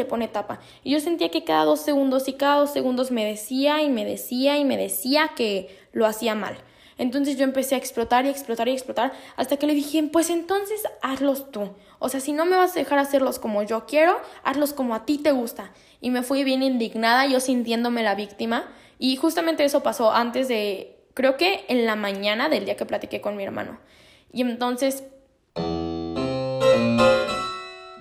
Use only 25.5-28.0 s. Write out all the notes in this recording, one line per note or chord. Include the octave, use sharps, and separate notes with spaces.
E2
C3
A#4 C5 E5 A#5
A#2
F4 F#4 G#4 B4 C5 D5
F#4 E5